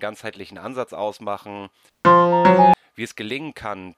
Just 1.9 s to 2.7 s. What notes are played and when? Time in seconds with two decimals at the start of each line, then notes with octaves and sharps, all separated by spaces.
2.05 F3 C6
2.32 A#5
2.45 F#3
2.59 G#5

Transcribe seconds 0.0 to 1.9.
ganzheitlichen Ansatz ausmachen,